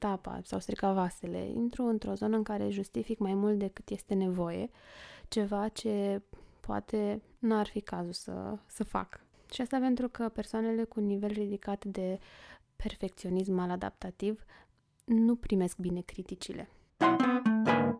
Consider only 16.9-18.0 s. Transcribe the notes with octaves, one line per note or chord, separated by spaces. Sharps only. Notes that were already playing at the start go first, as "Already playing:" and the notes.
B1 E4 F#5 G5 C6
B3 C4
A3
D2 G#2 A#3 G#4 B4 G#5